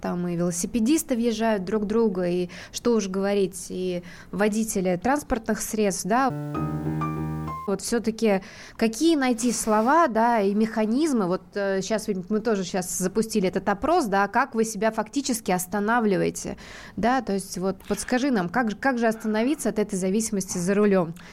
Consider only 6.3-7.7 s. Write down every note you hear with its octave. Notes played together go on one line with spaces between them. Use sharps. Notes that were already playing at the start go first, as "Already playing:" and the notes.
Already playing: D3
D#2 D#6
D#2
D6
D#2
C6